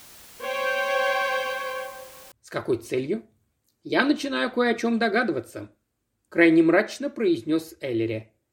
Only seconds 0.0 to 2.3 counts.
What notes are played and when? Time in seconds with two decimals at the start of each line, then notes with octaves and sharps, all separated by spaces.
0.41 C5 C#5 G5